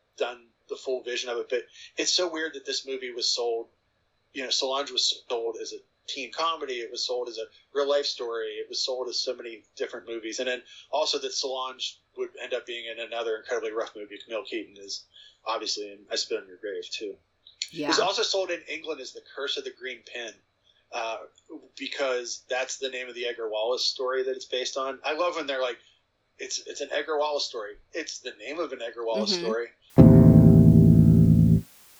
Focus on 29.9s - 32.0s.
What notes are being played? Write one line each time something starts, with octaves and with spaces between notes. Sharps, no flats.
A1 D#2 C3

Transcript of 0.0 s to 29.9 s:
done the full vision of it. But it's so weird that this movie was sold. You know, Solange was sold as a teen comedy. It was sold as a real life story. It was sold as so many different movies, and then also that Solange would end up being in another incredibly rough movie. Camille Keaton is obviously in I Spit on Your Grave too. It was also sold in England as The Curse of the Green Pin, uh, because that's the name of the Edgar Wallace story that it's based on. I love when they're like, it's it's an Edgar Wallace story. It's the name of an Edgar Wallace Mhm. story.